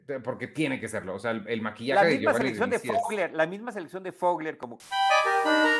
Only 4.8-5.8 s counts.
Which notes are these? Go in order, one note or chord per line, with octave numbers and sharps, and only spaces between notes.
G5 B5
D5 D#5 G#5 B5 D6
G4 A#4
D4 D#4 B5
A#4 A#5